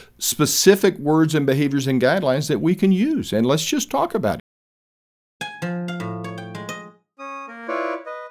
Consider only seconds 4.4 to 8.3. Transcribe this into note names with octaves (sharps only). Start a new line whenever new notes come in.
G#5
F3
F5
A2
C#5
G5
G#3
D#5
C#4 D#6
A#3 A#4
E4 F4 B4 C#5 D5
B4 D#5